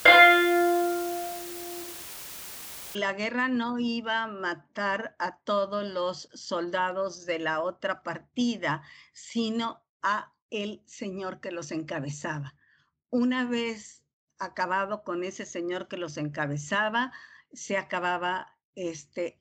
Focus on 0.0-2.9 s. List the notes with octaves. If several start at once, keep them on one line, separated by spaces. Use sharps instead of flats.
F4 F5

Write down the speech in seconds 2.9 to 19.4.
la guerra no iba a matar a todos los soldados de la otra partida, sino a el señor que los encabezaba. Una vez acabado con ese señor que los encabezaba, se acababa este,